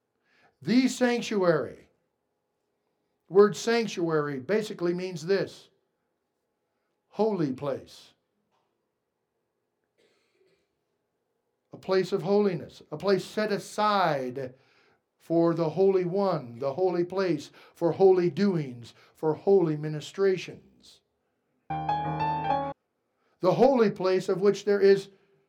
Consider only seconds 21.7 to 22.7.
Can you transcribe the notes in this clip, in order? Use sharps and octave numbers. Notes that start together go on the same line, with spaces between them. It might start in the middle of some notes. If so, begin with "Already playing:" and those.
Already playing: D#2 G5
G#5
D#2
A5
G5
C#4 G#5